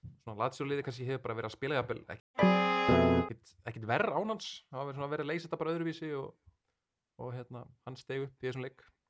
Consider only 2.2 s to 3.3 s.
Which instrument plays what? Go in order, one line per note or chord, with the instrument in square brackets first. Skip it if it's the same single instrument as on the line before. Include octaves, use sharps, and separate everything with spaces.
[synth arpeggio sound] F#3 B5 [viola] C4 G#4 [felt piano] D5
[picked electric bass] F2 B2 [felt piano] A4 B4 E5